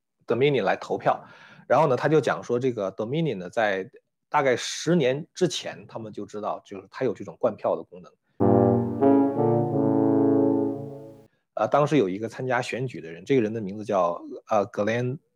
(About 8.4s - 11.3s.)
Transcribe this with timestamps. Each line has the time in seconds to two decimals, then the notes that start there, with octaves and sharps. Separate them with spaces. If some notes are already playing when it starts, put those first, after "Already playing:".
Already playing: G2 A#2
9.00 A2 C#3
9.36 A#2 D3
9.72 A2 C#3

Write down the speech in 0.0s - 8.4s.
Dominion 来投票，然后呢，他就讲说这个 Dominion 呢，在 大概十年之前，他们就知道，就是它有这种灌票的功能。